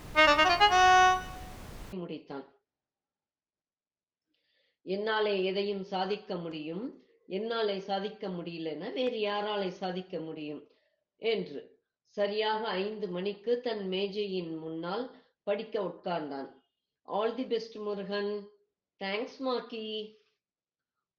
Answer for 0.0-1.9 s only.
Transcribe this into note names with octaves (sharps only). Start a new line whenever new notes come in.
D#4
D4
D#4
F#4
F4
G#4
F#4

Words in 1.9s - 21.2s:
முடித்தான். என்னாலே எதையும் சாதிக்க முடியும் என்னாலே சாதிக்க முடியலன்னா வேறு யாராலே சாதிக்க முடியும் என்று சரியாக ஐந்து மணிக்கு தன் மேஜையின் முன்னால் படிக்க உட்கார்ந்தான். All the best Murugan. Thanks Maggie.